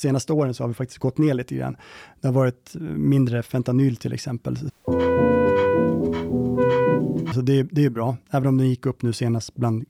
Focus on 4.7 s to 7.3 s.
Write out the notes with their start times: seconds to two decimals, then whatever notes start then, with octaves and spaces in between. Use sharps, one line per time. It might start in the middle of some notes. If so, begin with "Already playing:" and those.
4.87 F2 B4
5.16 C#3 F3 A#3 D4
5.44 G2
5.73 E3 G3 A#3 C#4
6.01 E2
6.29 B2 G3 B3
6.57 C3 B4
6.86 D#3 F#3 B3 D4
7.14 E3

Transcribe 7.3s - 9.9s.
så det, det är bra, även om det gick upp nu senast bland